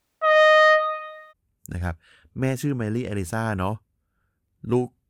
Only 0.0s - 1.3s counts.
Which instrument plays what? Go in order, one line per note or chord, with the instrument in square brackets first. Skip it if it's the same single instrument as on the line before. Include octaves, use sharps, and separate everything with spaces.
[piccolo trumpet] D#5